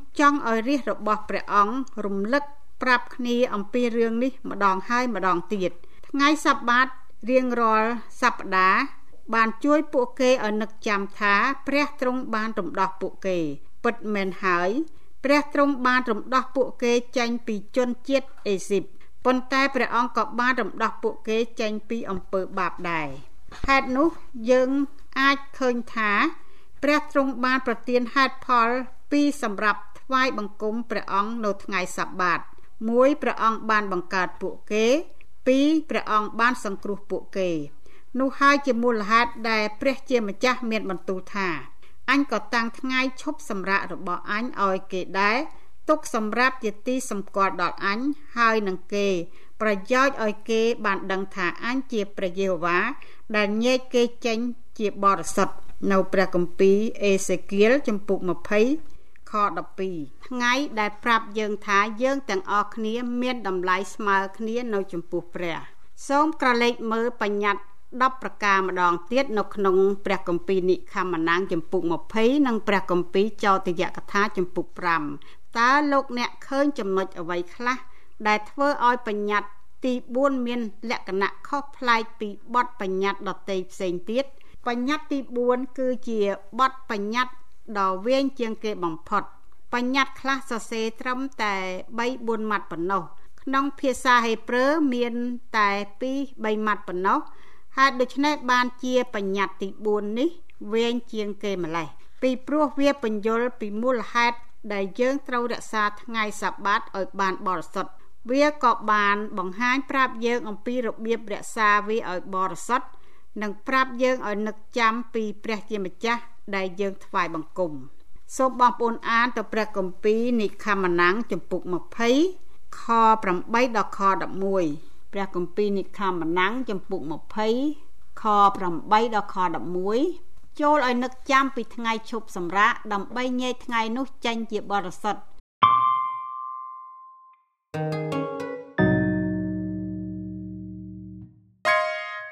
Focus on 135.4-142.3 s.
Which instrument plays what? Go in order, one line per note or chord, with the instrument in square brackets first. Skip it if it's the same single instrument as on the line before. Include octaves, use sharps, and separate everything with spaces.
[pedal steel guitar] C6 D6
[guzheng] D#3
G#4
C#4
B4
[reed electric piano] C2 A2 F#3 D#4 A6
[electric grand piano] D#5 F5 C6 G#6 C#7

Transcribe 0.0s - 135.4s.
ចង់ឲ្យរាជរបស់ព្រះអង្គរំលឹកប្រាប់គ្នាអំពីរឿងនេះម្ដងហើយម្ដងទៀតថ្ងៃសប្បាតរៀងរាល់សប្តាហ៍បានជួយពួកគេឲ្យនឹកចាំថាព្រះទ្រង់បានរំដោះពួកគេពិតមែនហើយព្រះទ្រង់បានរំដោះពួកគេចេញពីជនជាតិអេស៊ីបប៉ុន្តែព្រះអង្គក៏បានរំដោះពួកគេចេញពីអំពើបាបដែរហេតុនោះយើងអាចឃើញថាព្រះទ្រង់បានប្រទានហេតុផលពីរសម្រាប់ថ្វាយបង្គំព្រះអង្គនៅថ្ងៃសប្បាតមួយព្រះអង្គបានបង្កើតពួកគេពីរព្រះអង្គបានសង្គ្រោះពួកគេនោះហើយជាមូលហេតុដែលព្រះជាម្ចាស់មានបន្ទូលថាអញក៏តាំងថ្ងៃឈប់សម្រាករបស់អញឲ្យគេដែរទុកសម្រាប់ជាទីសម្គាល់ដល់អញហើយនឹងគេប្រយោជន៍ឲ្យគេបានដឹងថាអញជាព្រះយេហូវ៉ាដែលញែកគេចេញជាបរិសុទ្ធនៅព្រះគម្ពីរអេសេគៀលចំពុក 20ខ 12ថ្ងៃដែលប្រាប់យើងថាយើងទាំងអស់គ្នាមានតម្លៃស្មើគ្នានៅចំពោះព្រះ សូមក្រឡេកមើលបញ្ញត្តិ 10ប្រការម្ដងទៀតនៅក្នុងព្រះគម្ពីរនិខមណាំងចំពុក 20និងព្រះគម្ពីរចោទយកថាចំពុក 5តើលោកអ្នកឃើញចំណុចអ្វីខ្លះ ដែលធ្វើឲ្យបញ្ញត្តិ ទី4មាន លក្ខណៈខុសប្លែកពីបទបញ្ញត្តិដទៃផ្សេងទៀត បញ្ញត្តិទី4គឺជា បទបញ្ញត្តិដ៏វែងជាងគេបំផុតបញ្ញត្តិខ្លះសរសេរត្រឹមតែ 3 4ម៉ាត់ប៉ុណ្ណោះ ក្នុងភាសាហេប្រឺមានតែ 2 3ម៉ាត់ប៉ុណ្ណោះ ហើយដូច្នេះបានជាបញ្ញត្តិទី4នេះ វែងជាងគេម្លេះពីព្រោះវាបញ្យលពីមូលហេតុដែលយើងត្រូវរក្សាថ្ងៃសបាតឲ្យបានបរិសុទ្ធវាក៏បានបង្ហាញប្រាប់យើងអំពីរបៀបរក្សាវាឲ្យបរិសុទ្ធនិងប្រាប់យើងឲ្យនឹកចាំពីព្រះជាម្ចាស់ដែលយើងថ្វាយបង្គំសូមបងប្អូនអានទៅព្រះគម្ពីរនិខមណាំងចំពុក 20ខ 8ដល់ខ 11ព្រះគម្ពីរនិខមណាំងចំពុក 20ខ 8ដល់ខ 11ចូលឲ្យនឹកចាំពីថ្ងៃឈប់សម្រាកដើម្បីញែកថ្ងៃនោះចេញជាបរិសុទ្ធ